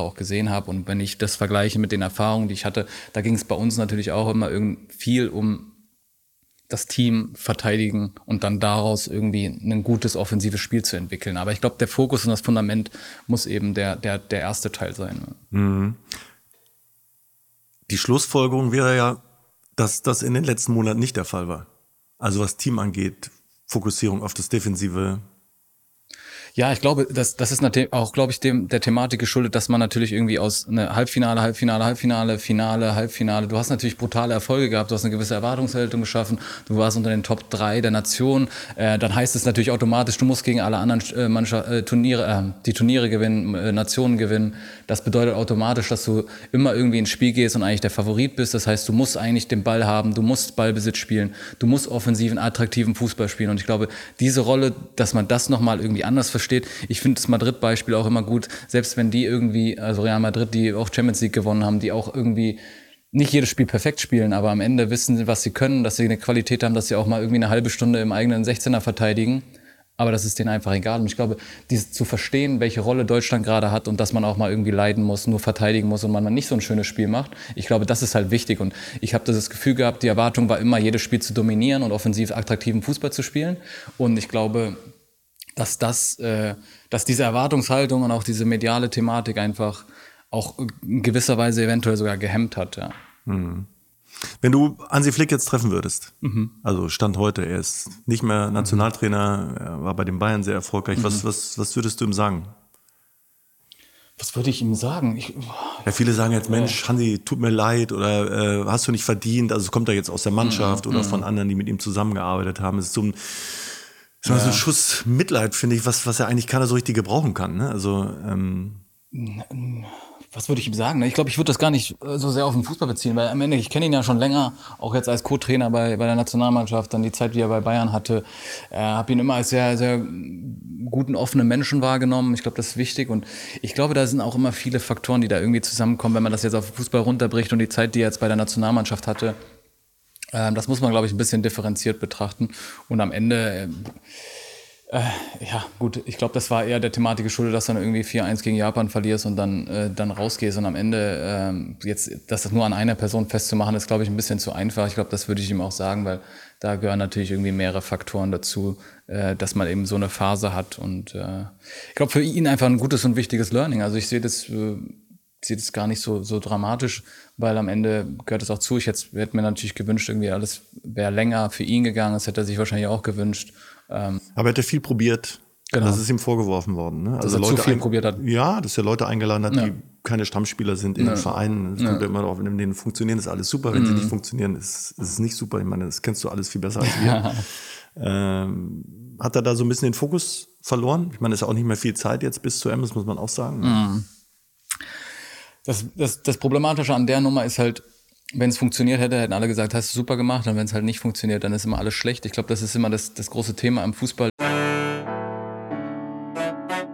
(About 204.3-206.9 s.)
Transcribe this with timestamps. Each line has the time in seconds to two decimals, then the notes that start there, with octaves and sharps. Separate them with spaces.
204.40 A2 D3 F#3 A3 E4 B4
205.06 A2 F#3 A3 E4 B4
205.71 D3 A3 C#4 E4
206.36 D3 E3 A3 C#4 E4
206.69 F#3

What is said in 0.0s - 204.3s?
auch gesehen habe. Und wenn ich das vergleiche mit den Erfahrungen, die ich hatte, da ging es bei uns natürlich auch immer viel um das Team verteidigen und dann daraus irgendwie ein gutes offensives Spiel zu entwickeln. Aber ich glaube, der Fokus und das Fundament muss eben der, der, der erste Teil sein. Mhm. Die Schlussfolgerung wäre ja, dass das in den letzten Monaten nicht der Fall war. Also was Team angeht, Fokussierung auf das Defensive, ja, ich glaube, das, das ist natürlich auch, glaube ich, dem, der Thematik geschuldet, dass man natürlich irgendwie aus eine Halbfinale, Halbfinale, Halbfinale, Finale, Halbfinale, du hast natürlich brutale Erfolge gehabt, du hast eine gewisse Erwartungshaltung geschaffen, du warst unter den Top 3 der Nation, äh, dann heißt es natürlich automatisch, du musst gegen alle anderen äh, Mannschaft, äh, Turniere, äh, die Turniere gewinnen, äh, Nationen gewinnen. Das bedeutet automatisch, dass du immer irgendwie ins Spiel gehst und eigentlich der Favorit bist. Das heißt, du musst eigentlich den Ball haben, du musst Ballbesitz spielen, du musst offensiven, attraktiven Fußball spielen. Und ich glaube, diese Rolle, dass man das nochmal irgendwie anders versteht, steht. Ich finde das Madrid-Beispiel auch immer gut, selbst wenn die irgendwie, also Real Madrid, die auch Champions League gewonnen haben, die auch irgendwie nicht jedes Spiel perfekt spielen, aber am Ende wissen, was sie können, dass sie eine Qualität haben, dass sie auch mal irgendwie eine halbe Stunde im eigenen 16er verteidigen. Aber das ist denen einfach egal. Und ich glaube, dieses zu verstehen, welche Rolle Deutschland gerade hat und dass man auch mal irgendwie leiden muss, nur verteidigen muss und man nicht so ein schönes Spiel macht, ich glaube, das ist halt wichtig. Und ich habe das Gefühl gehabt, die Erwartung war immer, jedes Spiel zu dominieren und offensiv attraktiven Fußball zu spielen. Und ich glaube, dass das, äh, dass diese Erwartungshaltung und auch diese mediale Thematik einfach auch in gewisser Weise eventuell sogar gehemmt hat, ja. Mhm. Wenn du Hansi Flick jetzt treffen würdest, mhm. also Stand heute, er ist nicht mehr Nationaltrainer, er war bei den Bayern sehr erfolgreich. Mhm. Was, was, was würdest du ihm sagen? Was würde ich ihm sagen? Ich, ja, viele sagen jetzt, Mensch, Hansi, tut mir leid oder äh, hast du nicht verdient. Also kommt er jetzt aus der Mannschaft mhm. oder mhm. von anderen, die mit ihm zusammengearbeitet haben. Es ist so ein das war ja. so ein Schuss Mitleid, finde ich, was, was ja eigentlich keiner so richtig gebrauchen kann. Ne? Also, ähm was würde ich ihm sagen? Ich glaube, ich würde das gar nicht äh, so sehr auf den Fußball beziehen, weil am Ende, ich kenne ihn ja schon länger, auch jetzt als Co-Trainer bei, bei der Nationalmannschaft, dann die Zeit, die er bei Bayern hatte. Äh, habe ihn immer als sehr, sehr guten, offenen Menschen wahrgenommen. Ich glaube, das ist wichtig und ich glaube, da sind auch immer viele Faktoren, die da irgendwie zusammenkommen, wenn man das jetzt auf Fußball runterbricht und die Zeit, die er jetzt bei der Nationalmannschaft hatte das muss man, glaube ich, ein bisschen differenziert betrachten. Und am Ende, äh, äh, ja, gut, ich glaube, das war eher der Thematik geschuldet, dass du dann irgendwie 4-1 gegen Japan verlierst und dann, äh, dann rausgehst. Und am Ende, äh, jetzt das nur an einer Person festzumachen, ist, glaube ich, ein bisschen zu einfach. Ich glaube, das würde ich ihm auch sagen, weil da gehören natürlich irgendwie mehrere Faktoren dazu, äh, dass man eben so eine Phase hat. Und äh, ich glaube, für ihn einfach ein gutes und wichtiges Learning. Also ich sehe das. Sieht es gar nicht so, so dramatisch, weil am Ende gehört es auch zu. Ich hätte, hätte mir natürlich gewünscht, irgendwie alles wäre länger für ihn gegangen. Das hätte er sich wahrscheinlich auch gewünscht. Ähm, Aber er hätte viel probiert. Genau. Das ist ihm vorgeworfen worden. Ne? Also dass er Leute zu viel probiert hat. Ja, dass er Leute eingeladen hat, ja. die keine Stammspieler sind in ja. den Vereinen. Es ja. kommt ja immer darauf, wenn denen funktionieren, ist alles super. Wenn mhm. sie nicht funktionieren, ist, ist es nicht super. Ich meine, das kennst du alles viel besser als wir. ähm, hat er da so ein bisschen den Fokus verloren? Ich meine, es ist auch nicht mehr viel Zeit jetzt bis zu M, das muss man auch sagen. Mhm das, das, das Problematische an der Nummer ist halt, wenn es funktioniert hätte, hätten alle gesagt, hast du super gemacht. Und wenn es halt nicht funktioniert, dann ist immer alles schlecht. Ich glaube, das ist immer das, das große Thema am Fußball.